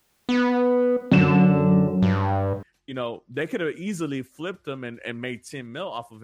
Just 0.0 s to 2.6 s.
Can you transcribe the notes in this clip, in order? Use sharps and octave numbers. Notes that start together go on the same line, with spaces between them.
B3
F#2 D3 E7
G2